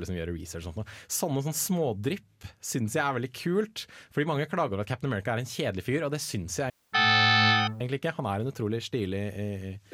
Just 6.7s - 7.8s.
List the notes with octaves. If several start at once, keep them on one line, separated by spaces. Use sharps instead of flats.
A2 A4 F#5 G5 D#6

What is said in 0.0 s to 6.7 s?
å liksom, gjøre research. og sånt. Sånne sånn smådrypp syns jeg er veldig kult. Fordi mange klager over at Captain America er en kjedelig fyr, og det syns jeg